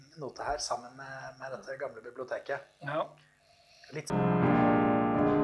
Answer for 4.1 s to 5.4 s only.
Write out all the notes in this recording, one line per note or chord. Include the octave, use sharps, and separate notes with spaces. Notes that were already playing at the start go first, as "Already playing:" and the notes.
Already playing: C2 C3 F3 G#3 D4
A#2 G#3 D4 G4
D2 D3 G#3